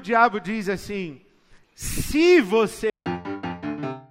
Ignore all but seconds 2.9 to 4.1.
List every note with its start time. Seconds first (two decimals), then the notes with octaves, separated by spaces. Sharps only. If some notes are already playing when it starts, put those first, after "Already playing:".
3.06 F2 F3
3.25 G2 G3
3.43 F2 F3
3.63 D2 D3
3.78 D3
3.83 C3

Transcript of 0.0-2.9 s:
diabo diz assim, se você